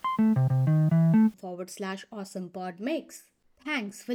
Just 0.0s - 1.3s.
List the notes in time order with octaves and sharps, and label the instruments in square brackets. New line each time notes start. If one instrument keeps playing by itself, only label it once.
[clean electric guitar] C6
A3
C3
C3
D#3
E3
A3